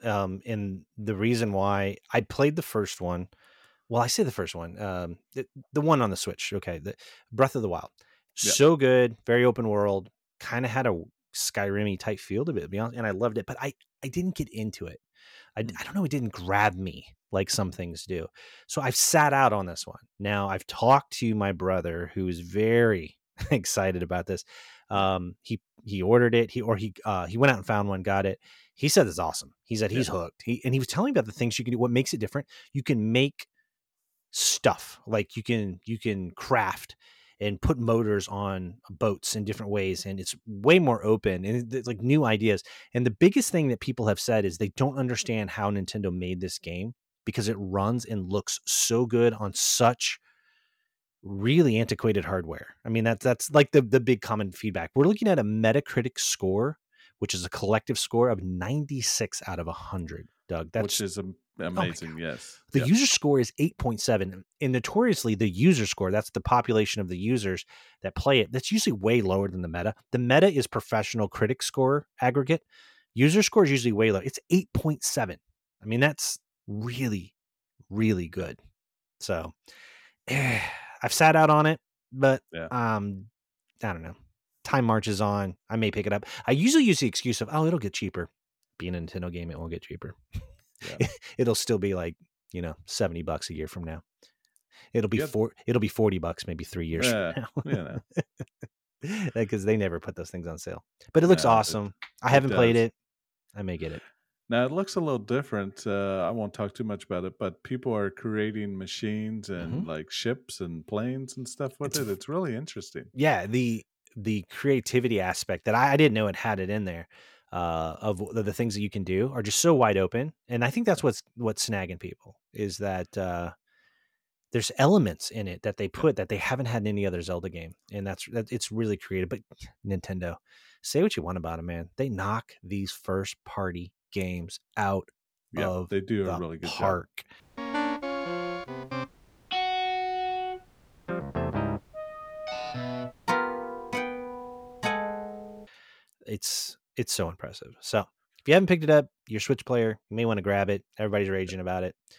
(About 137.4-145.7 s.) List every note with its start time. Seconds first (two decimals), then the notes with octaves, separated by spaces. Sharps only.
137.57 A#3 C#4
137.74 D4
138.02 C#4 F4 C#5
138.26 F3
138.68 C3 B3
138.91 C3 C4 C#4 D6
139.53 F#4
141.08 F3 G3 C4
141.21 C#2
141.35 E2 C3 A3 C5 E5
141.53 C#2 G#2 G3 E4 D#5 A#5
141.93 D#5
142.48 F#5 A5
142.74 B2 E5
143.28 B3 F4 G4 A#4
143.93 B3 F#5 G5
144.83 G#3 G#4 A4 F#5 G#5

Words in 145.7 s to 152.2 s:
It's it's so impressive. So if you haven't picked it up, you're a Switch player, you may want to grab it. Everybody's raging about it.